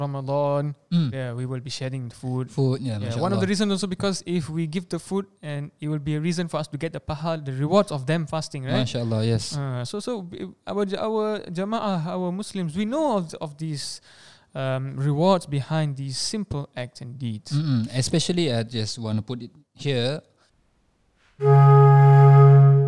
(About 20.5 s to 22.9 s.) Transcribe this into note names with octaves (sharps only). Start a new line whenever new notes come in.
C#3 G#4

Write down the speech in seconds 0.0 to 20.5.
Ramadan. Mm. Yeah, we will be sharing the food. Food, yeah, Yeah, one of the reasons also because if we give the food and it will be a reason for us to get the pahal, the rewards of them fasting, right? MashaAllah, yes. Uh, so so our our jamaah, our Muslims, we know of of these um, rewards behind these simple acts and deeds. Mm-mm. Especially I just want to put it here